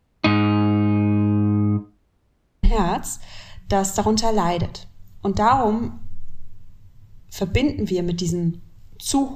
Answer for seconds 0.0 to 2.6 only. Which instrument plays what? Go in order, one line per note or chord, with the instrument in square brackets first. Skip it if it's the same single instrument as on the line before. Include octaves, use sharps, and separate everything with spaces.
[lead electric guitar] G#2 D#4